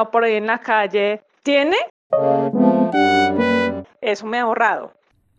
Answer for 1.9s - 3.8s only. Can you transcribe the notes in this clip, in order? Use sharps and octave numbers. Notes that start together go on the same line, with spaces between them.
C#3 A3 A#3 C#5 D#5
F3 G#3 A3 B3 C4
F#2 G3 D4 G4 F#5
A#3 B4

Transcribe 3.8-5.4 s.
eso me ha ahorrado.